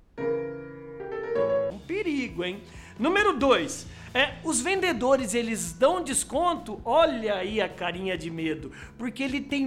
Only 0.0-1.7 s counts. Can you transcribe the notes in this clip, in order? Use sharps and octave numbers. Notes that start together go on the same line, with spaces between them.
C#3 E3 A#4
G4
A4
A#4
A2 E3 C#5
C#5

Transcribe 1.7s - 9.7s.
um perigo, hein? Número 2. É, os vendedores eles dão desconto, olha aí a carinha de medo, porque ele tem